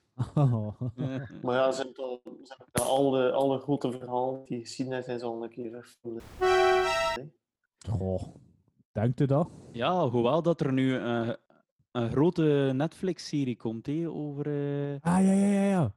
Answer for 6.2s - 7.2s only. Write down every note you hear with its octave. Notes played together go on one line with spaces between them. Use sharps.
F#4 E5 G5
E5 A#5 E6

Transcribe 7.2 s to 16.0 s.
hè. Goh, denkt u dat? Ja, hoewel dat er nu eh, een grote Netflix-serie komt hè, over eh, Ah, ja, ja, ja, ja.